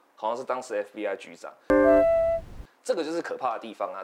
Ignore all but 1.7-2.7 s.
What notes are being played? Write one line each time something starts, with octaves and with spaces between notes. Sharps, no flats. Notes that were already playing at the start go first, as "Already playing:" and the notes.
Already playing: D4 G4 C5
E5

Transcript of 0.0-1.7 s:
好像是当时 FBI 局长。